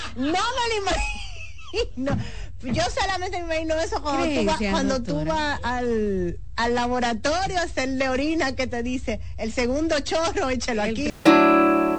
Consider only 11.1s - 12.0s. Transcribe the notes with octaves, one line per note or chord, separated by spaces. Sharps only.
F#3 A3 D4 E4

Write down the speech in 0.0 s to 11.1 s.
No me lo imagino no, yo solamente me imagino eso cuando tú vas, al, laboratorio a hacerle orina que te dice el segundo chorro, échelo aquí,